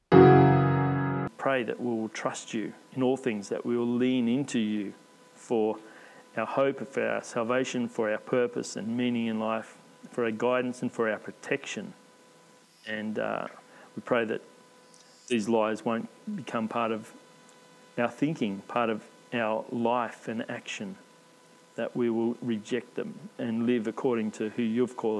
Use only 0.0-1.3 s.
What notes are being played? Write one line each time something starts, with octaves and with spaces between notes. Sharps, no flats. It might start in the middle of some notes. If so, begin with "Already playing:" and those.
F#2 C#3 E3 F#4 G#4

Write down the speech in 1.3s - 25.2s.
pray that we will trust you in all things, that we will lean into you for our hope, for our salvation, for our purpose and meaning in life, for our guidance and for our protection. And uh, we pray that these lies won't become part of our thinking, part of our life and action, that we will reject them and live according to who you've called